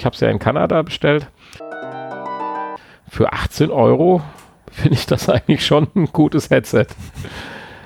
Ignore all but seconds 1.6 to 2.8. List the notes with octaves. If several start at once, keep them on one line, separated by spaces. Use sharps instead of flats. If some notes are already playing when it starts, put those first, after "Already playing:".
Already playing: D#3 E5
F#5
C3
G5
G3 F#5
B5
D#3 A5
G5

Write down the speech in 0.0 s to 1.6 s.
habe es ja in Kanada bestellt,